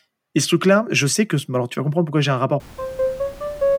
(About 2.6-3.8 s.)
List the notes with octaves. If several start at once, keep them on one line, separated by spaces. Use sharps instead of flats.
C5
C5
C#5
D5
C#5